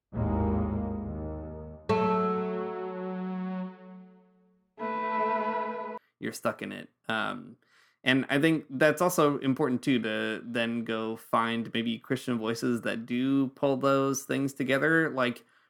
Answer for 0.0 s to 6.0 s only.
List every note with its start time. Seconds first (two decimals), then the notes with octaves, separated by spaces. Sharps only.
0.14 G#1 D#2 A2 G#3 A#3
1.03 D#2
1.89 F#3 A3
4.79 A3 B4